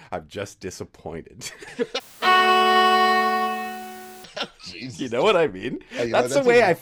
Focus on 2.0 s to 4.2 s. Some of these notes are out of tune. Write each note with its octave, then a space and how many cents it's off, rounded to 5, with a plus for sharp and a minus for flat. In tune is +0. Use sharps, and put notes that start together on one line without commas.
A3 +0 F#4 +0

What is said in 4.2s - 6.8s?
you know what I mean? Yeah, that's, know, the way I worse.